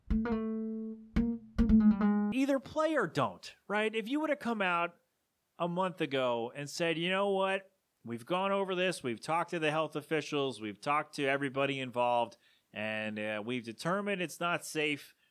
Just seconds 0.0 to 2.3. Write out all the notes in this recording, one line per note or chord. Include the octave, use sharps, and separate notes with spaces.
A3
A#3
A3
A#3
A#3
A3
G#3
G3
G#3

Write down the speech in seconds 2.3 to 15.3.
Either play or don't, right? If you would have come out a month ago and said, you know what? We've gone over this. We've talked to the health officials. We've talked to everybody involved, and uh, we've determined it's not safe.